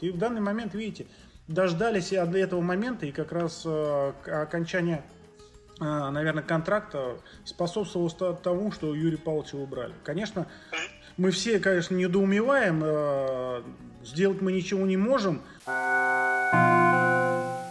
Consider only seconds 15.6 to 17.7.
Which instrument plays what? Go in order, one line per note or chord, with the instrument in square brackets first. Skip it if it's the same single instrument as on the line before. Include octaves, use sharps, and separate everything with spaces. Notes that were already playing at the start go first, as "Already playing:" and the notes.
[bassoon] C3 [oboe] F#5
[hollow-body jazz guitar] B2 F3 D#4 [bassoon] F4
[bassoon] C4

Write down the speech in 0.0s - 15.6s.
И в данный момент, видите, дождались этого момента, и как раз окончание наверное, контракта способствовало тому, что Юрий Павловича убрали. Конечно, мы все, конечно, недоумеваем, э, сделать мы ничего не можем,